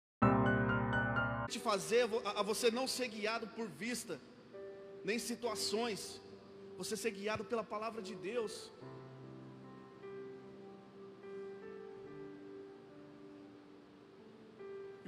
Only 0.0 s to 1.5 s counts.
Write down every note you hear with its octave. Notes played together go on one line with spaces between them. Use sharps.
C2 A#2 G3 C4 E6
F#6
F6
F#6
F6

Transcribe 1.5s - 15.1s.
te fazer a você não ser guiado por vista, nem situações, você ser guiado pela palavra de Deus. E